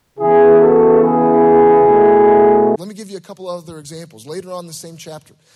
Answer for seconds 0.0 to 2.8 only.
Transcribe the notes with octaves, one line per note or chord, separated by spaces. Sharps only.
C#3 E3 B3 E4 G#4
F#4 A4
E4 G#4
B2 A3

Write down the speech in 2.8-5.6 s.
Let me give you a couple other examples later on in the same chapter.